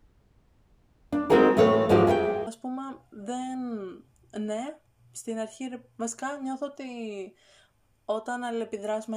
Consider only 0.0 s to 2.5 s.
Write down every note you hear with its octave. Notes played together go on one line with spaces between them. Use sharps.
D4
G#3 C4 D#4 F#4 G#4 A#4
A2 E3 A3 C#5
G#2 F3 G#3 D4 F#4 G4
G#4 E5 F#5 G5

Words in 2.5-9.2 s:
ας πούμε, δεν... Ναι, στην αρχή ρε, βασικά νιώθω ότι όταν αλληλεπιδράς με